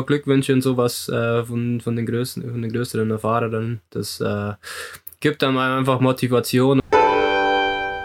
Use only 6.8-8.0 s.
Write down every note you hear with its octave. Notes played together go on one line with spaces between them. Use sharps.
G2 A4 B4 G5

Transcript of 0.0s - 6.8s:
Glückwünsche und sowas äh, von, von den größten, von den größeren Erfahrern. Das äh, gibt dann einfach Motivation